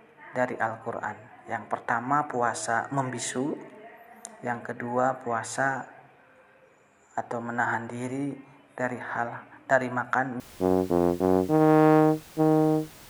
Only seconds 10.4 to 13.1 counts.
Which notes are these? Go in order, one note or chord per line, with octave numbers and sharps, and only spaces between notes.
F#2
F2
F#2
D#3
D#3